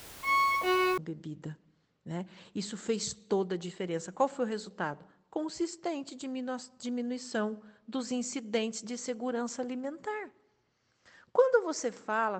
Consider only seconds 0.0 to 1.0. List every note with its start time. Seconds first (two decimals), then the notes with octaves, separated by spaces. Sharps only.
0.25 C#6
0.64 F#4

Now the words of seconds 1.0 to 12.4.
bebida. Né? Isso fez toda a diferença. Qual foi o resultado? Consistente diminuição dos incidentes de segurança alimentar. Quando você fala